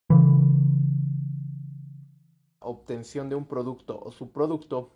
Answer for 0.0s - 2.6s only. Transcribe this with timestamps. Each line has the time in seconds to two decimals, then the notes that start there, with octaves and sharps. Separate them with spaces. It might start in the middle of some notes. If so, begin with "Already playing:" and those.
0.10 C#3 E3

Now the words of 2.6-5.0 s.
obtención de un producto o su producto,